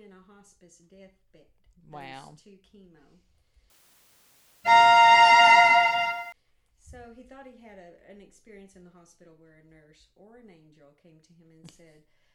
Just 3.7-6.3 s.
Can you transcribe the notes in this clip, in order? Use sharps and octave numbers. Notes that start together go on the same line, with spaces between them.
F5 A#5